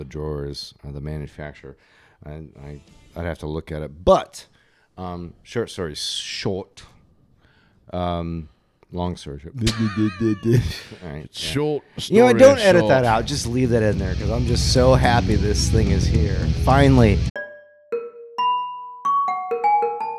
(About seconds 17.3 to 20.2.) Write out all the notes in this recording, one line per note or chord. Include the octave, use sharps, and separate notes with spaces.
D5
A#4
B5
C#6
F#5
A#4
G#5
A#4
A5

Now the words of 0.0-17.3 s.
the drawers of the manufacturer. I, I I'd have to look at it, but um, short story short. Um, long story short. All right, yeah. Short. You know story Don't edit short. that out. Just leave that in there because I'm just so happy this thing is here. Finally,